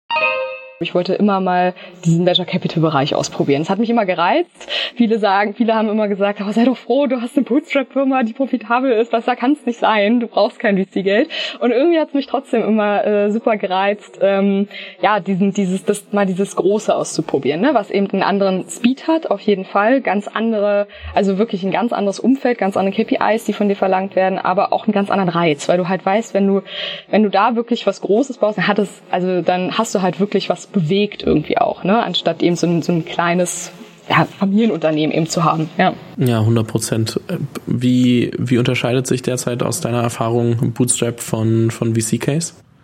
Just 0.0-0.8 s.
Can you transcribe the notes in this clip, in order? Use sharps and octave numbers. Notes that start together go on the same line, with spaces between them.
A#5
D#5
C5